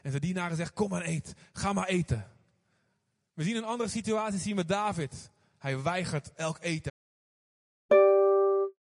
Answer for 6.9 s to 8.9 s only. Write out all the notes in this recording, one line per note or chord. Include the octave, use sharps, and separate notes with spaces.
G4 D5